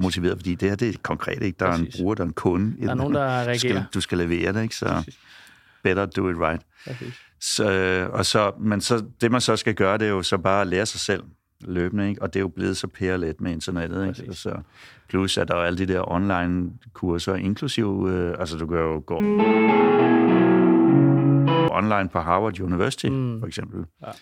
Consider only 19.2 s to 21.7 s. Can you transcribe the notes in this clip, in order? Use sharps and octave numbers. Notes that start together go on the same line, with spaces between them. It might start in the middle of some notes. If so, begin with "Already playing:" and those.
Already playing: G#3
A2 A4
B2 G#4
B2 E4
F#3 E4
B2
C#3
C#3
E3 B4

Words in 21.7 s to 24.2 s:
online på Harvard University, mm. for eksempel, ja.